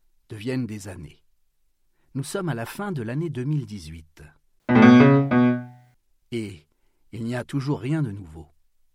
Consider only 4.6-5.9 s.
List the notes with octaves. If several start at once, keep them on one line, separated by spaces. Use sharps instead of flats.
B2
A2
B2
C#3
B2